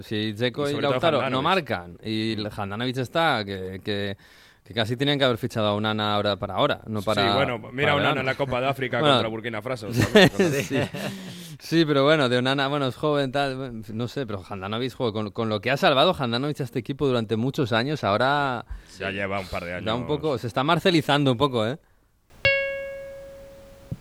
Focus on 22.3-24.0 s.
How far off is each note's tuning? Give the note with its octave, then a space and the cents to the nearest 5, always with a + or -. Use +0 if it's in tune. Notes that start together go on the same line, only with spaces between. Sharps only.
C#5 -15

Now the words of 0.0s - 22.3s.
Si Dzeko Y y, Lautaro no marcan y Handanovic está, que, que, que casi tenían que haber fichado a Unana ahora para ahora, no para. sí, bueno, mira para una verano. en la Copa de África Bueno. contra Burkina Faso. sí. Sí, pero bueno, de Onana, bueno, es joven, tal, no sé, pero Handanovic, joder, con, con lo que ha salvado Handanovic a este equipo durante muchos años, ahora ya lleva un par de años. da un poco, se está marcelizando un poco, ¿eh?